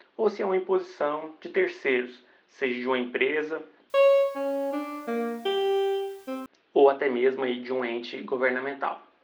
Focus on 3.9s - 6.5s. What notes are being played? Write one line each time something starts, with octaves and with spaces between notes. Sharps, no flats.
C#5
C#4
D4
A#3
G4
C4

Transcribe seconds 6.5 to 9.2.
ou até mesmo aí de um ente governamental.